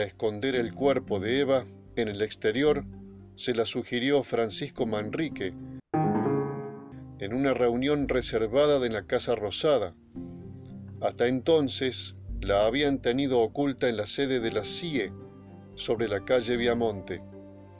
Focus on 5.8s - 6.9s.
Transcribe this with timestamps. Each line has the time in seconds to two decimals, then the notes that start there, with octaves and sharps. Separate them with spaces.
5.94 D#3
6.04 G#2
6.15 A2
6.25 C#3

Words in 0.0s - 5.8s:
esconder el cuerpo de Eva en el exterior se la sugirió Francisco Manrique